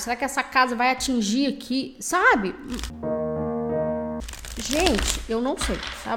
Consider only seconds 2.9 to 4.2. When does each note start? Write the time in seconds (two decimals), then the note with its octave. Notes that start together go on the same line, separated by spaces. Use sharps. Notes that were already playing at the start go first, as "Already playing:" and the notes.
Already playing: D#2
3.03 D#3 A#3 D#4
3.36 D#2
3.69 D#3 A#3 D#4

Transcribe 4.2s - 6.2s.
Gente, eu não sei, tá?